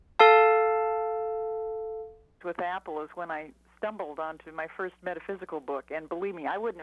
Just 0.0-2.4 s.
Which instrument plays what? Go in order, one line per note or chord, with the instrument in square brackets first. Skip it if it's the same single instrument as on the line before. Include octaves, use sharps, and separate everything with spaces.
[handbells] A4 F5 A5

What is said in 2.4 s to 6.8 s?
with Apple is when I stumbled onto my first metaphysical book, and believe me, I wouldn't